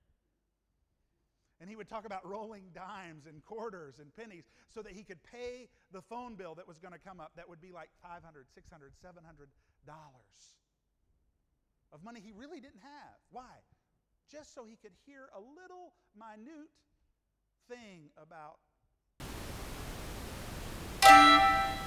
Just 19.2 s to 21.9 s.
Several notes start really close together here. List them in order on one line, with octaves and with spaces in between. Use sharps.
G4 E5 D4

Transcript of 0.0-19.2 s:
And he would talk about rolling dimes and quarters and pennies so that he could pay the phone bill that was going to come up that would be like 500, 600, 700 dollars of money he really didn't have. Why? Just so he could hear a little minute thing about